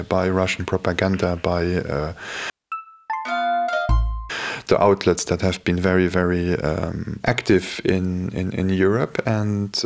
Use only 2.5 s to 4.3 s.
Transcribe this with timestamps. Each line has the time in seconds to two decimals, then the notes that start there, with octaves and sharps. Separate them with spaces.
2.72 E6
3.10 A5 C6
3.25 B3 F4 F5
3.68 D#5 F5
3.89 A1 C6